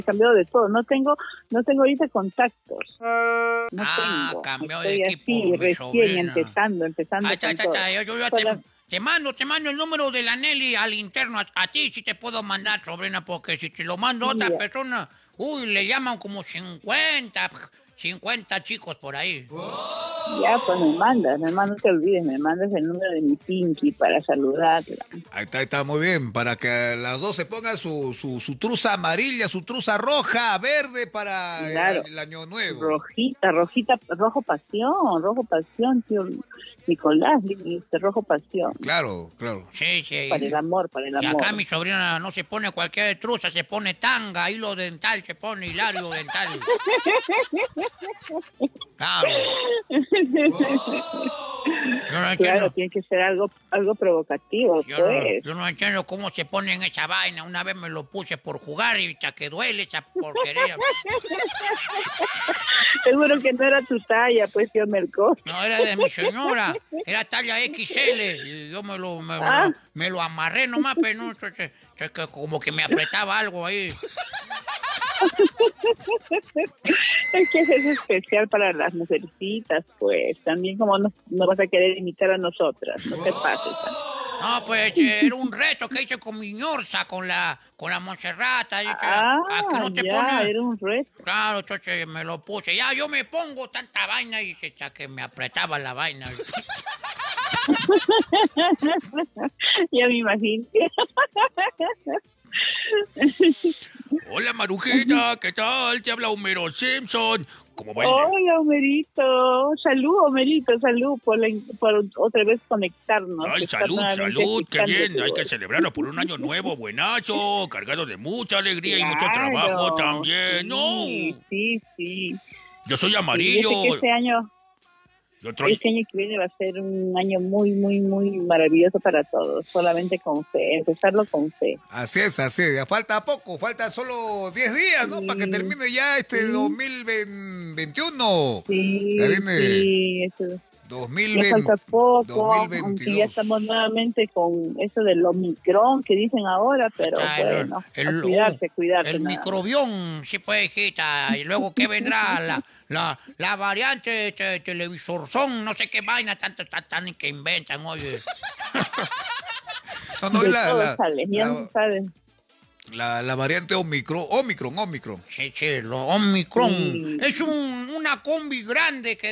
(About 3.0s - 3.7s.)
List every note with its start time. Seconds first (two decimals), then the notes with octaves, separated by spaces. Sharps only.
3.03 A#3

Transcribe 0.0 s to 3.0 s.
he cambiado de todo. No tengo, no tengo ahorita contactos.